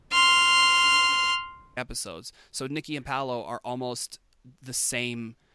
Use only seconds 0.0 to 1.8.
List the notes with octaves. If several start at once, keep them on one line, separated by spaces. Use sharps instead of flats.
C6 F6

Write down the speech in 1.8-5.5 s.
episodes. So Nikki and Paolo are almost the same